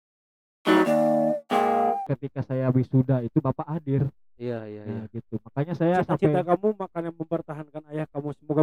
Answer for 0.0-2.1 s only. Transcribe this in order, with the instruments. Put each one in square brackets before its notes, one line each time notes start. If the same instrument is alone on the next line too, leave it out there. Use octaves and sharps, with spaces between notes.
[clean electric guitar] A2 F#3 G3 [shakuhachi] D#4
[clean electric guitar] D#2 [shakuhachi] D5
[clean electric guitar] A#2 G#3 A#3 [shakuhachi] G5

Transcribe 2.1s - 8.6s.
ketika saya wisuda itu bapak hadir iya iya iya nah gitu makanya saya cita-cita sampai kamu makanya mempertahankan ayah kamu semoga